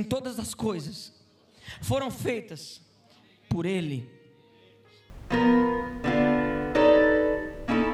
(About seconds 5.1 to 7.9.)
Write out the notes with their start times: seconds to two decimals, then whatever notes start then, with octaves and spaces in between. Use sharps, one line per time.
5.30 F3 B3 A#4
6.04 D3 B3 F4
6.75 D#4 G4 A4 B4 C#5 D5
7.68 A#3 C#4 D#4 E4 A4